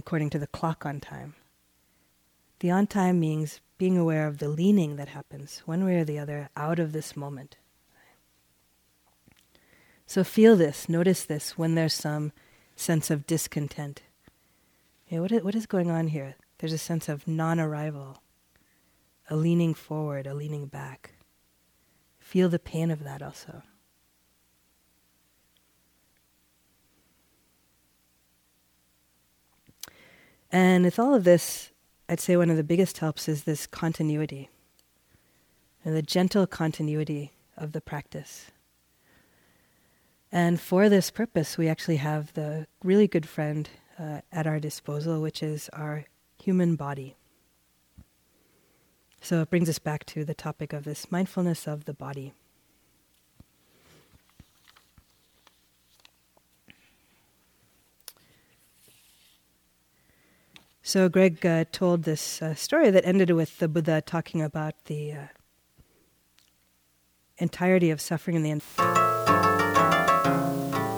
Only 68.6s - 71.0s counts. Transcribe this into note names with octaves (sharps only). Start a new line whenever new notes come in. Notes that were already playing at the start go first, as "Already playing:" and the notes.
A#2 F3 A4 C#5
C#5 E5
G2 F3 A4 C#5
A4 C#5
A#4 D5
F2 E3 G3 C#5 E5
D5 F5
C#5 E5
E2 C#3 F3
A2 G3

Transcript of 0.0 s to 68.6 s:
according to the clock on time. The on time means being aware of the leaning that happens, one way or the other, out of this moment. So feel this, notice this when there's some sense of discontent. Know, what, is, what is going on here? There's a sense of non arrival, a leaning forward, a leaning back. Feel the pain of that also. And with all of this, I'd say one of the biggest helps is this continuity, and the gentle continuity of the practice. And for this purpose, we actually have the really good friend uh, at our disposal, which is our human body. So it brings us back to the topic of this mindfulness of the body. So Greg uh, told this uh, story that ended with the Buddha talking about the uh, entirety of suffering and the end